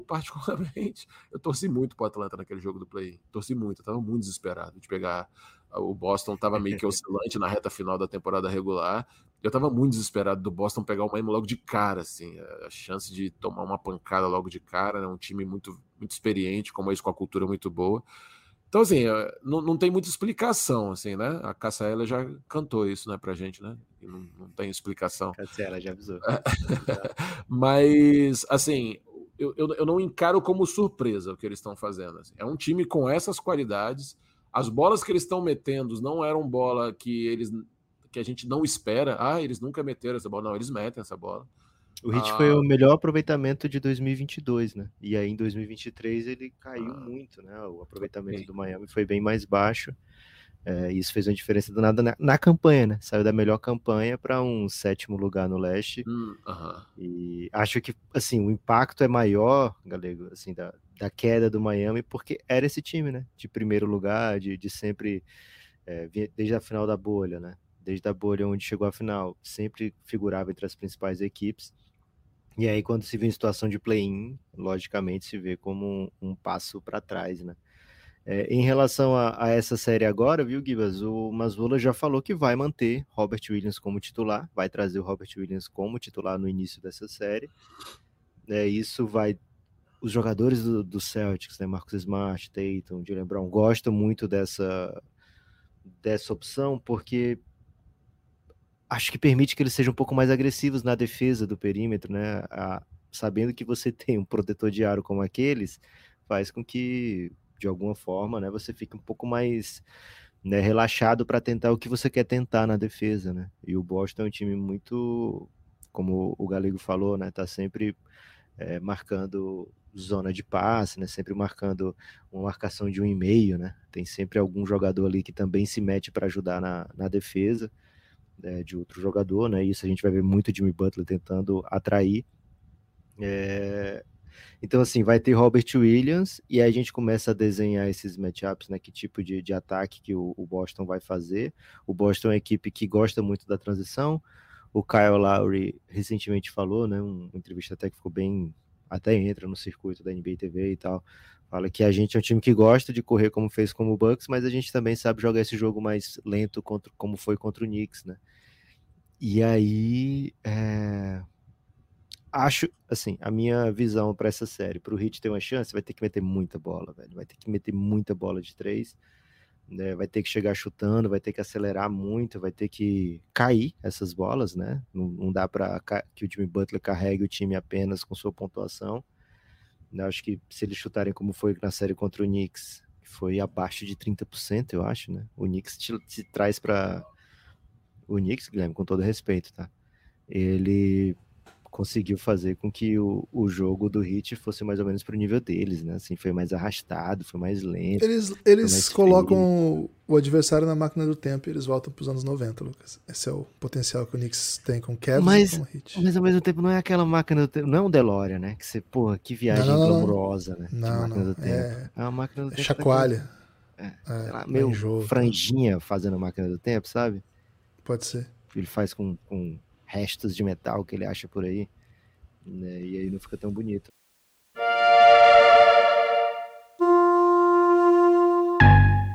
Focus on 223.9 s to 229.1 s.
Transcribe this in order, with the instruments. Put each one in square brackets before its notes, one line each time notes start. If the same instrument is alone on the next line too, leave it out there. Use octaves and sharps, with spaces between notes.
[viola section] A#4 D5 F5
[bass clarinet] F4
[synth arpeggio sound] G1 G#5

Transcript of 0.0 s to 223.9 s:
particularmente, eu torci muito pro Atlanta naquele jogo do play. Torci muito, eu tava muito desesperado de pegar. O Boston tava meio que oscilante na reta final da temporada regular. Eu tava muito desesperado do Boston pegar o Miami logo de cara, assim. A chance de tomar uma pancada logo de cara, né? Um time muito, muito experiente, como isso, com a cultura muito boa. Então, assim, é, não, não tem muita explicação, assim, né? A Cassaela já cantou isso, né, pra gente, né? Não, não tem explicação. Cassaela já avisou. Mas, assim, eu, eu, eu, não encaro como surpresa o que eles estão fazendo. Assim. É um time com essas qualidades. As bolas que eles estão metendo não eram bola que eles que a gente não espera. Ah, eles nunca meteram essa bola. Não, eles metem essa bola. O Hit ah. foi o melhor aproveitamento de 2022, né? E aí em 2023 ele caiu ah. muito, né? O aproveitamento do Miami foi bem mais baixo. É, isso fez uma diferença do nada na, na campanha, né? Saiu da melhor campanha para um sétimo lugar no leste. Hum, uh -huh. E acho que assim o impacto é maior, galego, assim da, da queda do Miami, porque era esse time, né? De primeiro lugar, de, de sempre é, desde a final da bolha, né? Desde a bolha onde chegou à final, sempre figurava entre as principais equipes. E aí, quando se vê em situação de play-in, logicamente se vê como um, um passo para trás, né? É, em relação a, a, essa série agora, viu, Gibas? O Masvola já falou que vai manter Robert Williams como titular, vai trazer o Robert Williams como titular no início dessa série. É, isso vai. Os jogadores do, do Celtics, né, Marcos Smart, Tatum, Jalen Brown, gostam muito dessa, dessa opção, porque acho que permite que eles sejam um pouco mais agressivos na defesa do perímetro, né? A, sabendo que você tem um protetor de aro como aqueles, faz com que de alguma forma, né, você fica um pouco mais né, relaxado para tentar o que você quer tentar na defesa, né? E o Boston é um time muito, como o Galego falou, né, tá sempre é, marcando zona de passe, né, sempre marcando uma marcação de um e meio, né? Tem sempre algum jogador ali que também se mete para ajudar na, na defesa né, de outro jogador, né? Isso a gente vai ver muito Jimmy Butler tentando atrair. É, então, assim, vai ter Robert Williams e aí a gente começa a desenhar esses matchups, né? Que tipo de, de ataque que o, o Boston vai fazer. O Boston é uma equipe que gosta muito da transição. O Kyle Lowry recentemente falou, né? Uma entrevista até que ficou bem. Até entra no circuito da NBA TV e tal. Fala que a gente é um time que gosta de correr como fez com o Bucks, mas a gente também sabe jogar esse jogo mais lento contra, como foi contra o Knicks, né? E aí. É acho, assim, a minha visão para essa série, para o Hit ter uma chance, vai ter que meter muita bola, velho. Vai ter que meter muita bola de três, né? Vai ter que chegar chutando, vai ter que acelerar muito, vai ter que cair essas bolas, né? Não, não dá para que o Jimmy Butler carregue o time apenas com sua pontuação. Eu acho que se eles chutarem como foi na série contra o Knicks, que foi abaixo de 30%, eu acho, né? O Knicks te, te traz para o Knicks, Guilherme, com todo respeito, tá? Ele conseguiu fazer com que o, o jogo do Hit fosse mais ou menos pro nível deles, né? Assim, foi mais arrastado, foi mais lento. Eles, eles colocam o adversário na máquina do tempo e eles voltam pros anos 90, Lucas. Esse é o potencial que o Knicks tem com Cavs mas, e com o Hit. Mas ao mesmo tempo não é aquela máquina do tempo, não é um DeLorean, né? Que você, porra, que viagem não, não, né? Não, não, é, é uma máquina do é tempo. Chacoalha. É, é lá, meio franjinha fazendo a máquina do tempo, sabe? Pode ser. Ele faz com, com restos de metal que ele acha por aí, né? E aí não fica tão bonito,